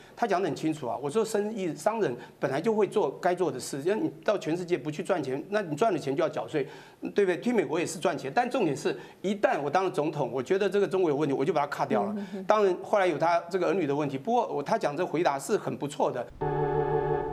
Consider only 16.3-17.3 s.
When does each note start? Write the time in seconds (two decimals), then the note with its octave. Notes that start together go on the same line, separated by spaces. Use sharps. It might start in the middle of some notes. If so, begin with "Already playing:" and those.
16.41 D3 F#4 G#4 A4